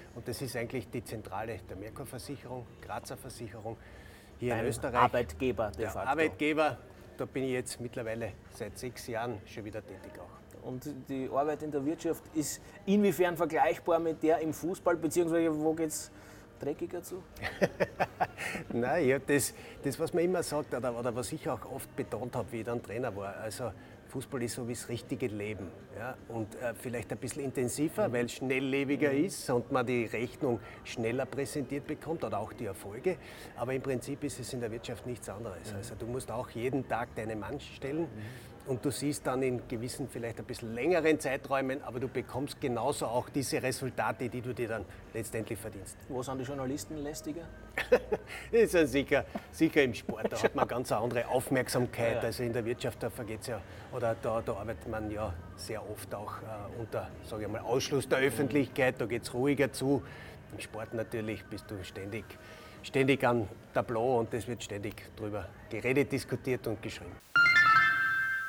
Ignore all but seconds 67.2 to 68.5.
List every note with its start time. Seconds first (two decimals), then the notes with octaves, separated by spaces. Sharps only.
67.36 F6
67.46 C7
67.56 A6
67.66 E6
67.76 G6